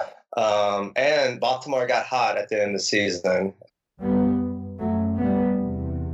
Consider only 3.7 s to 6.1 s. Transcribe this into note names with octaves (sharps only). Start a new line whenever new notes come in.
F#2 G3 B3
F#2 F#3 A3
G3 B3
E2 C3